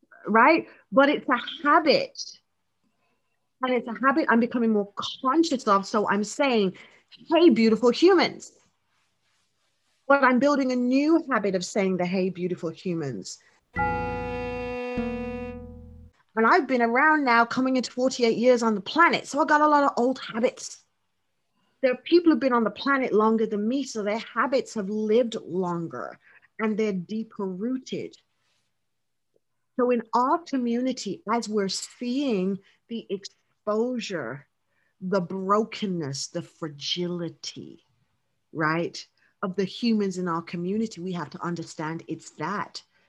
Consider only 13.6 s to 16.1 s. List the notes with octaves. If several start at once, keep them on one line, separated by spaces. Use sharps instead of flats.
A1 F2 B3 G#5 F6 B6
E1 A#3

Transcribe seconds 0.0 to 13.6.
right? But it's a habit. And it's a habit I'm becoming more conscious of. So I'm saying, hey, beautiful humans. But I'm building a new habit of saying the hey, beautiful humans.